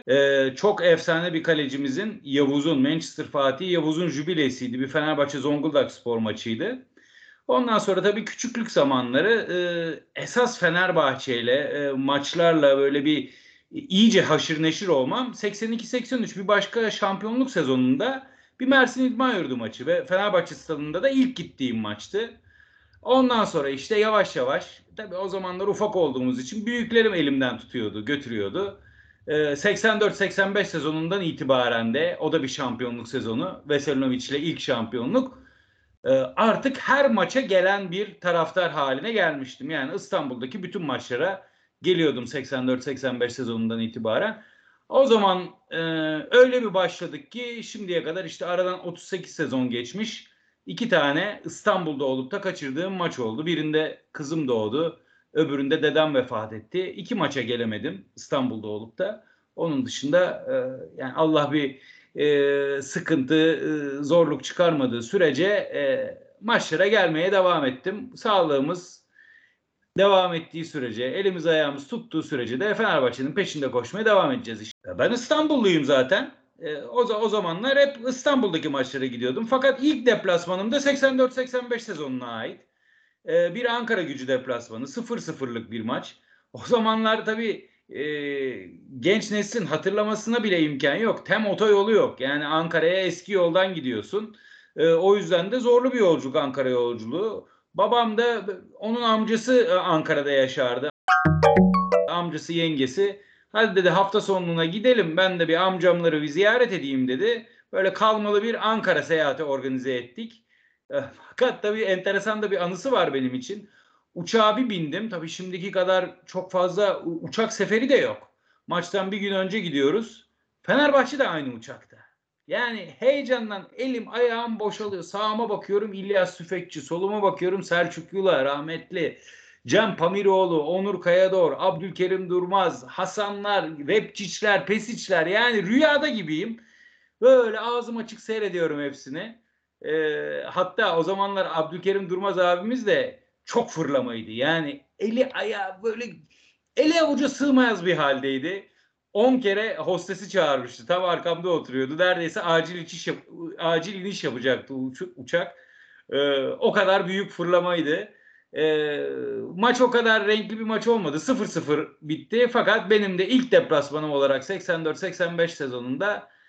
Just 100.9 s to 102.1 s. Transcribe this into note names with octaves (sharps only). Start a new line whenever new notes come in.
F#5 C#6 D#6 F6 G6
F2 D#3
A#4 C#5 D5 G5 G#5
G#1 F#3
C#6
B4 D5 E5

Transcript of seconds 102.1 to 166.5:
Amcası yengesi. Hadi dedi hafta sonuna gidelim ben de bir amcamları bir ziyaret edeyim dedi böyle kalmalı bir Ankara seyahati organize ettik. Eh, fakat tabii enteresan da bir anısı var benim için. Uçağa bir bindim. Tabii şimdiki kadar çok fazla uçak seferi de yok. Maçtan bir gün önce gidiyoruz. Fenerbahçe de aynı uçakta. Yani heyecandan elim ayağım boşalıyor. Sağıma bakıyorum İlyas Süfekçi, soluma bakıyorum Selçuk Yula rahmetli. Cem Pamiroğlu, Onur Kayador, Abdülkerim Durmaz, Hasanlar, Repçiçler, Pesiçler yani rüyada gibiyim. Böyle ağzım açık seyrediyorum hepsini. E, hatta o zamanlar Abdülkerim Durmaz abimiz de çok fırlamaydı. Yani eli ayağı böyle ele avuca sığmaz bir haldeydi. 10 kere hostesi çağırmıştı. Tam arkamda oturuyordu. Neredeyse acil iniş, yap acil iniş yapacaktı uçak. Ee, o kadar büyük fırlamaydı. Ee, maç o kadar renkli bir maç olmadı. 0-0 bitti. Fakat benim de ilk deplasmanım olarak 84-85 sezonunda